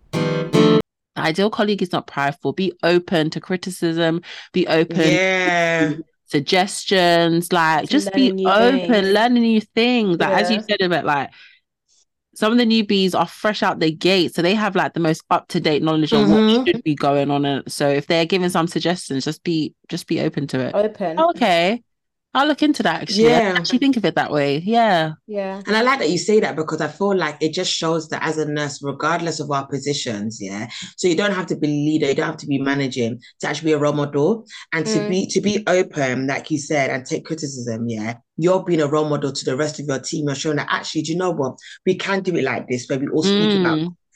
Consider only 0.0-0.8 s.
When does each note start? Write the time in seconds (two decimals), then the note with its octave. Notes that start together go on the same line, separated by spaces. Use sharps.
0.13 D#3 F3 G3 B3
0.53 D3 D#3 F3 A3 B3 D4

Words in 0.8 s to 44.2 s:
ideal colleague is not prideful. Be open to criticism. Be open yeah, to suggestions. Like To just be open, things. learn new things. Like as you said about like some of the newbies are fresh out the gate, so they have like the most up to date knowledge of Mhm. what should be going on. And so if they're giving some suggestions, just be just be open to it. Open. Okay, I'll look into that. Actually, I Yeah. didn't actually think of it that way. Yeah. Yeah. and I like that you say that because I feel like it just shows that as a nurse, regardless of our positions, yeah. So you don't have to be leader, you don't have to be managing to actually be a role model and to Mm. be to be open, like you said, and take criticism. Yeah, you're being a role model to the rest of your team. You're showing that actually, do you know what? We can do it like this, where we all speak about Mm.